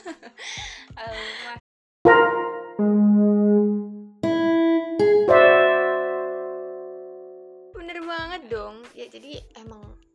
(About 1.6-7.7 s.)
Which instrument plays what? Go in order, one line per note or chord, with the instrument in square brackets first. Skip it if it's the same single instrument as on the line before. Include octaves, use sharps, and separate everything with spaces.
[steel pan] F4 A#4 A#5
[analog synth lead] G#3
[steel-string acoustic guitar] E4
G#4
[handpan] F#4 C5 D5 E5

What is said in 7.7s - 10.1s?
bener banget dong ya jadi emang